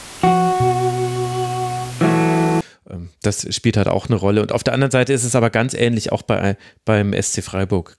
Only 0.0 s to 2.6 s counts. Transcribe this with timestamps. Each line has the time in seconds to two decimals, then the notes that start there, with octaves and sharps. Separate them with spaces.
0.23 F3 F#4
0.60 B2
2.01 E3 F#3 A3